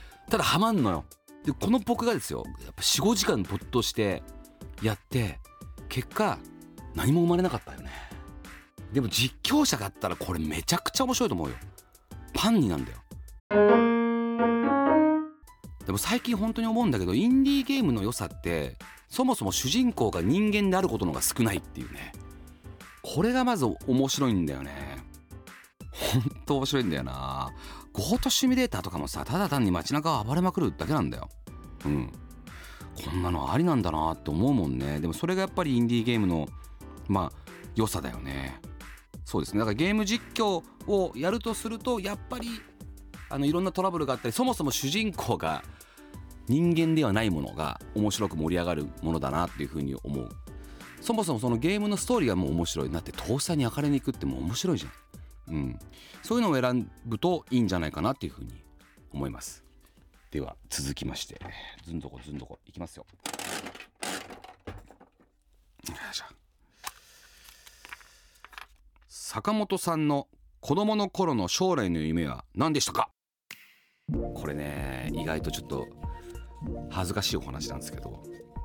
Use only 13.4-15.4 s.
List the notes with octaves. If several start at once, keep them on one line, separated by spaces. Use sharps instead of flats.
G#3
A#3
A#3
C#4
D#4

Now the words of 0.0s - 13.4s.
ただハマんのよ。でこの僕がですよやっぱ45時間没頭して やって結果何も生まれなかったよね。でも実況者があったらこれめちゃくちゃ面白いと思うよ。パンになんだよ。